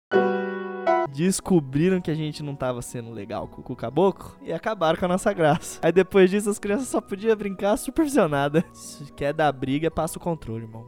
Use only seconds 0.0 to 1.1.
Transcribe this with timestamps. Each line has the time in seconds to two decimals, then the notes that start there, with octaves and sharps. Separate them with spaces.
0.11 G3 F#4 B4 F#6
0.86 F4 E5 F#5 B5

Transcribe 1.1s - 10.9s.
Descobriram que a gente não tava sendo legal com, o caboclo e acabaram com a nossa graça. Aí depois disso as crianças só podiam brincar supervisionada. Se quer dar briga, passa o controle, irmão.